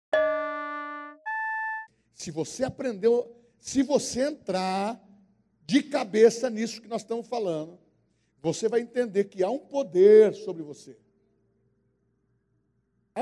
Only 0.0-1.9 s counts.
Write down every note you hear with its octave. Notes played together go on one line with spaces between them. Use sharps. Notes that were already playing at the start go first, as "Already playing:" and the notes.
D4 D#5
A5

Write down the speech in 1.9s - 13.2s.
se você aprendeu, se você entrar de cabeça nisso que nós estamos falando, você vai entender que há um poder sobre você. Há